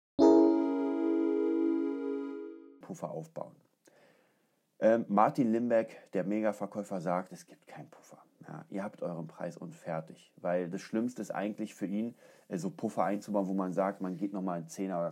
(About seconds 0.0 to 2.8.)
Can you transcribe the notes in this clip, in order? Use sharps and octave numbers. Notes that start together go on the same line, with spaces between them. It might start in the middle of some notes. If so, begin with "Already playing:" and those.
C#4 E4 G#4 A#4